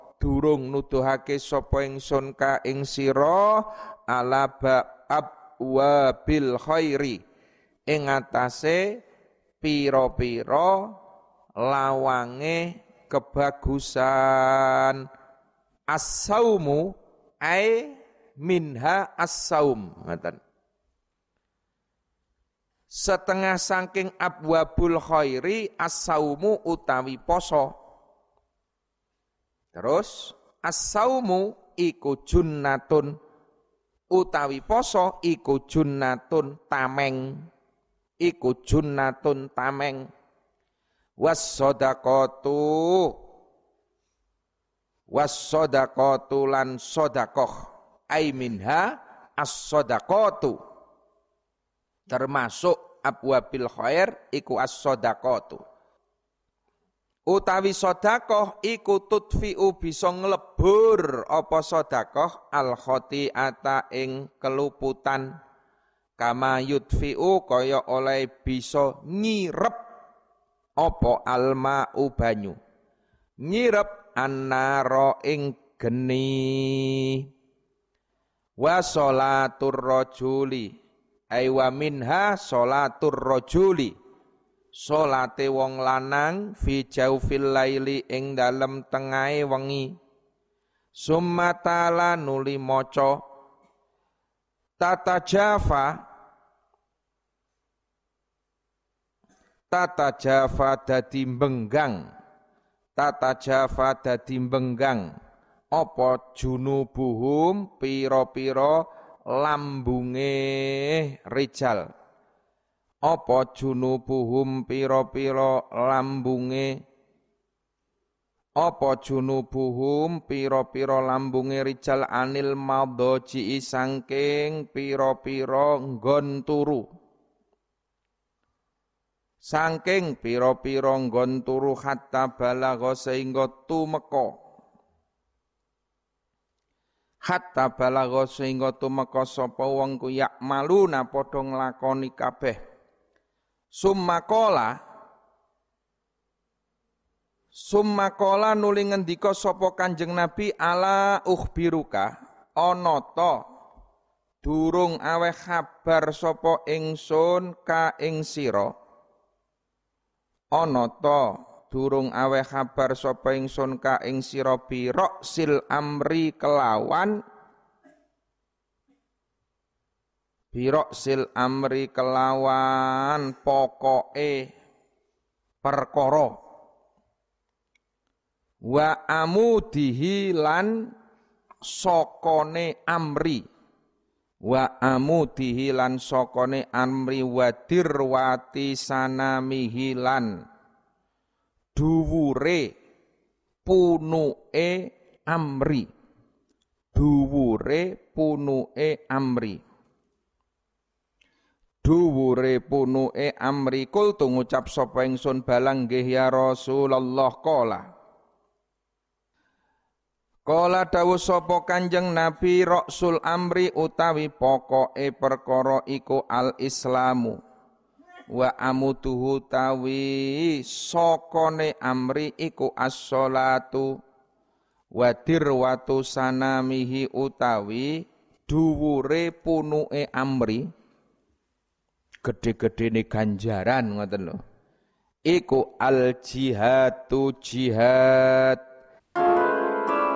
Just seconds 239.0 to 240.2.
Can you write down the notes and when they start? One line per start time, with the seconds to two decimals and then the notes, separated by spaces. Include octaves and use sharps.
239.16 G#3 A3 C#4 F4
239.37 B4 C5
239.87 C#4 E4 D5 E5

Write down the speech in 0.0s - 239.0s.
durung nuduhake sapa ingsun ka ing sira? Ala abwa bil khairi. Ing atase pira-pira lawange kebagusan. As-saumu ai minha as-saum. Setengah saking abwabul khairi as-saumu utawi poso. Terus as-saumu iku junnatun. Utawi poso iku junnatun tameng. Iku junnatun tameng was sadaqatu was sadaqatu lan sadaqah ai minha as sadaqatu termasuk abwabil khair iku as sadaqatu utawi sedekah iku tutfiu bisa nglebur apa sedekah al khati'ata ing keluputan. Kama yutfiu kaya oleh bisa ngirep apa alma banyu? Ngirep annaro ing geni. Wa sholatur rajuli ay wa minha sholatur rajuli salate wong lanang fi jaufil laili ing dalem tengahe wengi. Summa ta'ala nuli maca tata jafa tata jafa dadi benggang tata jafa dadi benggang apa junubuhum pira-pira lambunge rijal? Apa junubuhum pira-pira lambunge? Apa junubuhum pira-pira lambunge rijal anil madhaji sangking pira-pira nggon turu Sangking piro-piro nggon turu hatta balagha sehingga tumeka. Hatta balagha sehingga tumeka sapa wong ku yak maluna padha nglakoni kabeh. Summakola Summakola nuli ngendika sapa Kanjeng Nabi ala ukhbiruka ana ta durung aweh kabar sapa ingsun ka ing sira ana ta durung aweh kabar sapa ingsun ka ing sira sil amri kelawan? Sil amri kelawan pokoke perkara. Wa amudihi lan sokone amri wa amudihi lan sokone amri wadir wati sanamihi lan duwure punuke amri. Duwure punuke amri. Duwure punuke amri. Kul ngucap sapa ingsun balang nggih ya Rasulullah kala Kala dawuh sapa Kanjeng Nabi Rasul amri utawi pokoke perkara iku al Islamu wa amutuhu tawi sokone amri iku as-sholatu wa dirwatu sanamihi utawi dhuwure punuke amri. Gede-gedene ganjaran ngoten lho. Iku al jihadu jihad